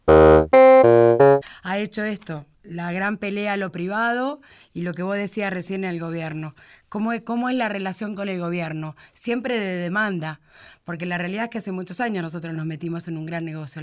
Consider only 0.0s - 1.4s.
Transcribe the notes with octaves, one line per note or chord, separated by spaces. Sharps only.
D#2
C4
A#2
C#3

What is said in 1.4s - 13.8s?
ha hecho esto, la gran pelea lo privado y lo que vos decías recién en el gobierno. ¿Cómo es, ¿Cómo es la relación con el gobierno? Siempre de demanda, porque la realidad es que hace muchos años nosotros nos metimos en un gran negocio,